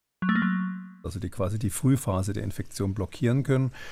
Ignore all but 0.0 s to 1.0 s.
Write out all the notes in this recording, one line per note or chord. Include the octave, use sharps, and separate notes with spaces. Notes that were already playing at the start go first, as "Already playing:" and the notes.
F#3
A3
A#3
F#3